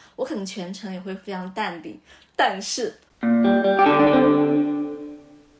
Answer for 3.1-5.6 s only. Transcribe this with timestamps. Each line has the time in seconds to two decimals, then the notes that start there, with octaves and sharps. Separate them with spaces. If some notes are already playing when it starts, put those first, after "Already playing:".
3.23 A#2
3.44 G3
3.64 G3
3.79 G4
3.86 D3 A4
3.99 D4
4.07 D3
4.13 C4